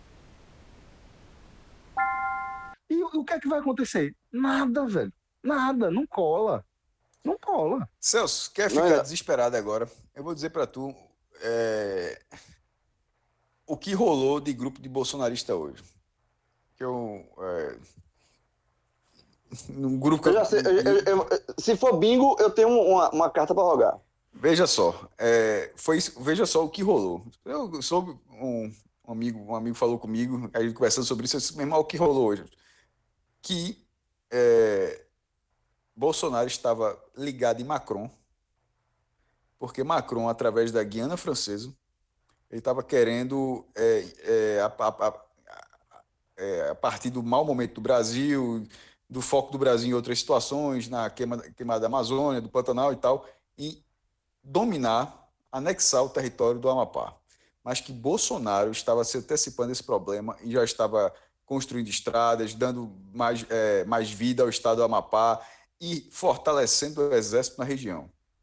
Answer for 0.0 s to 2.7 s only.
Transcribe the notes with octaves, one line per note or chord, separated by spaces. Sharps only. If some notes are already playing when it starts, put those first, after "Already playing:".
G5 C6 F6 A6 C7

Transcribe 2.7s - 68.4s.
E o, o que é que vai acontecer? Nada, velho. Nada, não cola. Não cola. Celso, quer Não, ficar é- desesperado agora? Eu vou dizer pra tu é, o que rolou de grupo de bolsonarista hoje. Que eu. É, num grupo que Eu já sei, eu- eu- eu- se for bingo, eu tenho uma, uma carta pra rogar. Veja só, é, foi isso- veja só o que rolou. Eu soube, um, um amigo, um amigo falou comigo, a gente conversando sobre isso, eu disse, meu irmão, o que rolou hoje? Que é, Bolsonaro estava ligado em Macron, porque Macron, através da Guiana Francesa, ele estava querendo, é, é, a, a- a- é, a partir do mau momento do Brasil, do foco do Brasil em outras situações, na queima, queimada da Amazônia, do Pantanal e tal, e dominar, anexar o território do Amapá. Mas que Bolsonaro estava se antecipando esse problema e já estava construindo estradas, dando mais, eh, mais vida ao estado do Amapá e fortalecendo o exército na região.